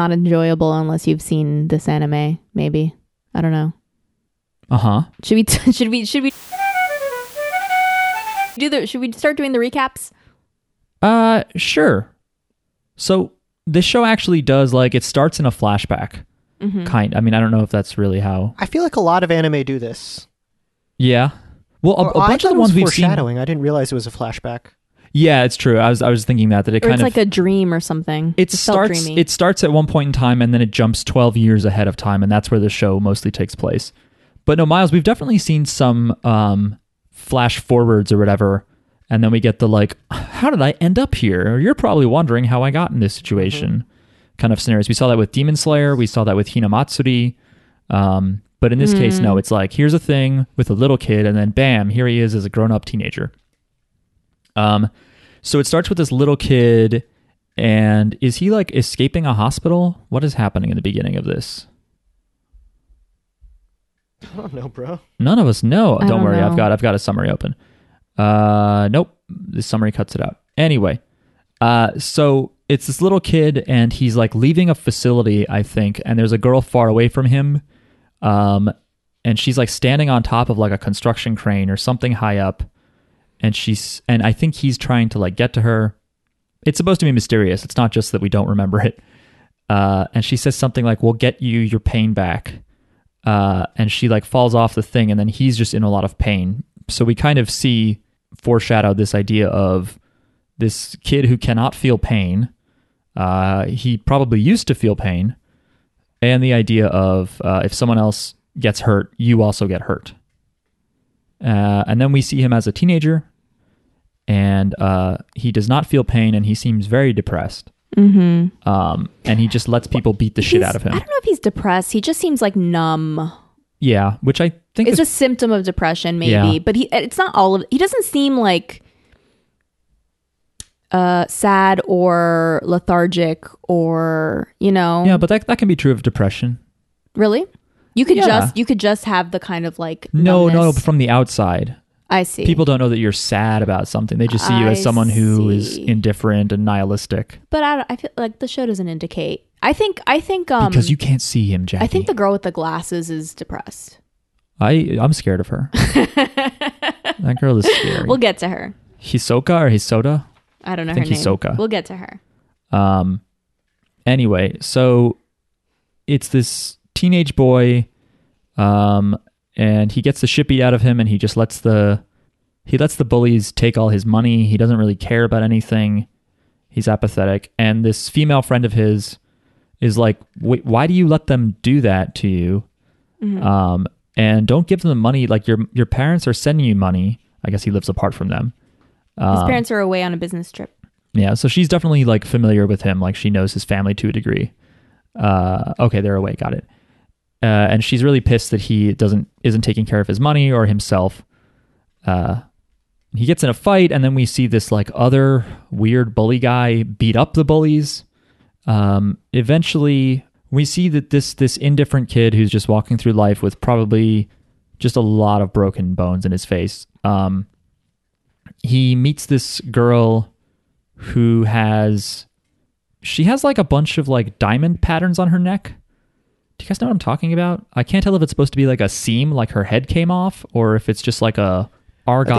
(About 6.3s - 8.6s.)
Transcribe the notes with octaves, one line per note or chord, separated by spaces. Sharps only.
F#5
G5
F#5
D5
C#5
B4
D5
F#5
G5
F#5
A5
A5
G5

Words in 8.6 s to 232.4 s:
do the should we start doing the recaps? Uh, sure. So this show actually does like it starts in a flashback. Mm-hmm. Kind. I mean, I don't know if that's really how. I feel like a lot of anime do this. Yeah. Well, a, a bunch of the it was ones we've seen. foreshadowing. I didn't realize it was a flashback. Yeah, it's true. I was I was thinking that that it Or kind it's of like a dream or something. it felt starts dreamy. it starts at one point in time and then it jumps 12 years ahead of time and that's where the show mostly takes place but no miles we've definitely seen some um flash forwards or whatever and then we get the like how did i end up here or you're probably wondering how i got in this situation kind of scenarios we saw that with demon slayer we saw that with hinamatsuri um but in this case no it's like here's a thing with a little kid and then bam here he is as a grown-up teenager um so it starts with this little kid and is he like escaping a hospital? What is happening in the beginning of this? I don't know, bro. None of us know. I Don't don't worry, I've got I've got a summary open. Uh nope. The summary cuts it out. Anyway, uh so it's this little kid and he's like leaving a facility, I think, and there's a girl far away from him. Um and she's like standing on top of like a construction crane or something high up. And she's and I think he's trying to like get to her. It's supposed to be mysterious. It's not just that we don't remember it. Uh and she says something like, We'll get you your pain back. uh, and she like falls off the thing, and then he's just in a lot of pain. So we kind of see foreshadowed this idea of this kid who cannot feel pain. Uh, he probably used to feel pain, and the idea of uh, if someone else gets hurt, you also get hurt. Uh, and then we see him as a teenager, and uh, he does not feel pain, and he seems very depressed. Mm-hmm. Um, and he just lets people beat the shit out of him. I don't know if he's depressed. He just seems like numb. Yeah, which I think It's is a symptom of depression, maybe, Yeah. but he it's not all of He doesn't seem like uh sad or lethargic or you know yeah, but that that can be true of depression. really you could Yeah. just you could just have the kind of like No, no, numbness. from the outside, I see people don't know that you're sad about something. They just see you I as someone who is see. indifferent and nihilistic but I, don't- I feel like the show doesn't indicate I think I think um because you can't see him, Jackie. I think the girl with the glasses is depressed I I'm scared of her. that girl is scary. we'll get to her Hisoka or Hisoda? I don't know I think her name Hisoka. we'll get to her Um. Anyway, so it's this teenage boy, um, and he gets the shit beat out of him, and he just lets the he lets the bullies take all his money. He doesn't really care about anything. He's apathetic, and this female friend of his is like, Wait, "Why do you let them do that to you? Um, and don't give them the money. Like your your parents are sending you money. I guess he lives apart from them. His Um, parents are away on a business trip yeah, so she's definitely like familiar with him. Like she knows his family to a degree. Uh, okay, they're away. Got it. Uh, and she's really pissed that he doesn't isn't taking care of his money or himself. Uh, he gets in a fight, and then we see this like other weird bully guy beat up the bullies. Um, eventually, we see that this this indifferent kid who's just walking through life with probably just a lot of broken bones in his face. Um, he meets this girl who has she has like a bunch of like diamond patterns on her neck. Do you guys know what I'm talking about? I can't tell if it's supposed to be like a seam, like her head came off, or if it's just like a argyle